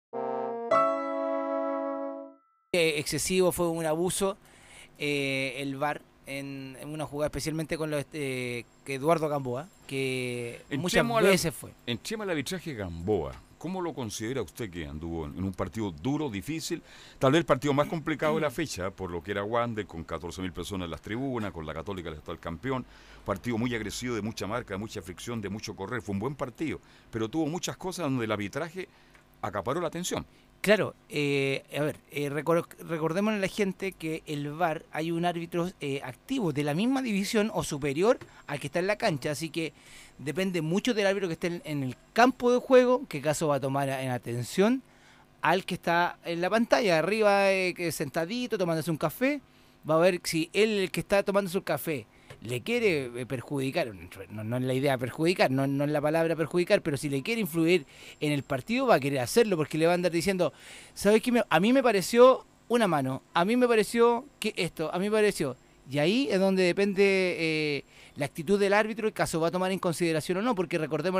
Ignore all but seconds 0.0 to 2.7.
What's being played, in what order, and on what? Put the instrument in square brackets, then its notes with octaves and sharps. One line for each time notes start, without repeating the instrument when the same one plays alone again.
[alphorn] C3 [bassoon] A#3
[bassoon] C#4 [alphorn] E4 [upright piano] E5 C#6 E6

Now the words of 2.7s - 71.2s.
excesivo, fue un abuso el VAR en, una jugada especialmente con los, que Eduardo Gamboa, que muchas veces fue. En Chema el arbitraje Gamboa ¿Cómo lo considera usted que anduvo en un partido duro, difícil? Tal vez el partido más complicado de la fecha, por lo que era Wander, con 14.000 personas en las tribunas, con la Católica el actual campeón. Partido muy agresivo, de mucha marca, de mucha fricción, de mucho correr. Fue un buen partido, pero tuvo muchas cosas donde el arbitraje acaparó la atención. Claro, eh, a ver, eh, recordemos a la gente que el VAR hay un árbitro eh, activo de la misma división o superior al que está en la cancha, así que depende mucho del árbitro que esté en, el campo de juego, qué caso va a tomar en atención al que está en la pantalla, arriba sentadito, tomándose un café, va a ver si él, el que está tomando su café, le quiere eh, perjudicar, no, es la idea perjudicar, no, no, es la palabra perjudicar, pero si le quiere influir en el partido va a querer hacerlo porque le va a andar diciendo, ¿sabes qué? A mí me pareció una mano, a mí me pareció que esto, a mí me pareció... Y ahí es donde depende eh, la actitud del árbitro, el caso va a tomar en consideración o no, porque recordemos